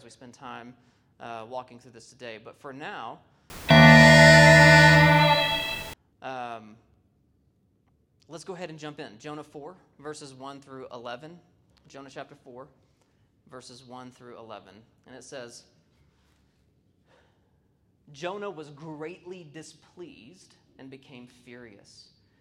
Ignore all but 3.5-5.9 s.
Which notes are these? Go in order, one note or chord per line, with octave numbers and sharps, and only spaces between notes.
D#2 D4 B4 E5 A5 A#5